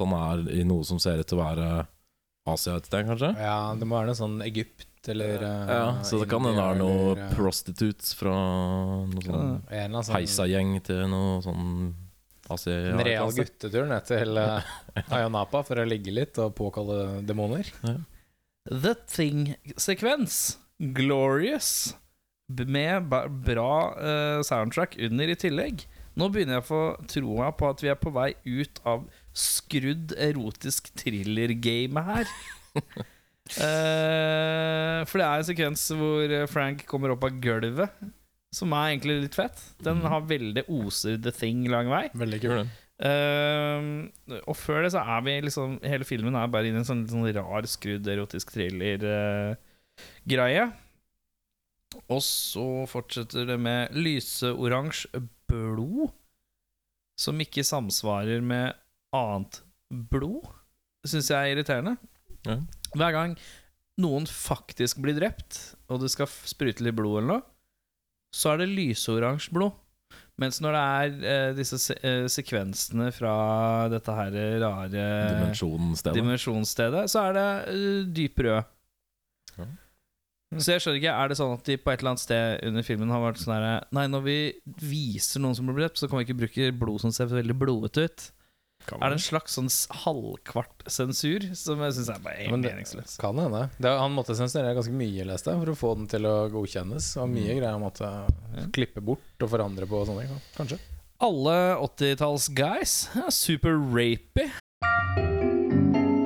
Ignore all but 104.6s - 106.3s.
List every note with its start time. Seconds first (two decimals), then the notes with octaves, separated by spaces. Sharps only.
104.82 F2 F5 D6 F6 A#6
104.99 F#2
105.16 G1 E2 G4 E5
105.41 B3 C4 F4 G4
105.70 G2 D3 G3 B3 C#4
105.94 B3 C#4 D#4 G#4 E5 A5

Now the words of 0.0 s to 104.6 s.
at han er i noe som ser ut til å være Asia et sted, kanskje? Ja, det må være noe sånn Egypt eller ja, Ja, Så det kan hende det er noe eh, prostitutes fra noe sånn sånn heisagjeng til noe sånn Asia En real guttetur ned til uh, Ayanapa for å ligge litt og påkalle demoner. The Thing-sekvens. Glorious. Med bra uh, soundtrack under i tillegg. Nå begynner jeg å få troa på at vi er på vei ut av skrudd erotisk thriller-gamet her. uh, for det er en sekvens hvor Frank kommer opp av gulvet, som er egentlig litt fett. Den har veldig oser The Thing lang vei. Veldig kul, den. Uh, og før det så er vi liksom Hele filmen er bare i en sånn, sånn rar, skrudd erotisk thriller-greie. og så fortsetter det med lyseoransje blod, som ikke samsvarer med annet blod. Syns jeg er irriterende. Ja. Hver gang noen faktisk blir drept, og det skal sprute litt blod eller noe, så er det lyseoransje blod. Mens når det er eh, disse se eh, sekvensene fra dette her rare Dimensjonsstedet, dimensjonsstedet, så er det eh, dyp rød. Ja. Så jeg skjønner ikke, er det sånn at de på et eller annet sted under filmen har vært sånn her Nei, når vi viser noen som blir drept, så kan vi ikke bruke blod som ser veldig blodete ut. Er det en slags sånn halvkvart sensur som jeg syns er bare helt meningsløs? Kan hende. Han måtte sensurere ganske mye, leste jeg, for å få den til å godkjennes. Og mye greier han måtte klippe bort og forandre på og sånne ting. Kanskje. Alle 80-talls-guys er super rapy.